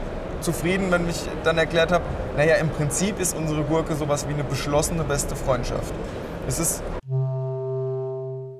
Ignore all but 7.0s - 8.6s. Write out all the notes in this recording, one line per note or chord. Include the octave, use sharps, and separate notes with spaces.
C3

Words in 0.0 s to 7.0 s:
zufrieden, wenn ich dann erklärt habe, naja, im Prinzip ist unsere Gurke sowas wie eine beschlossene beste Freundschaft. Es ist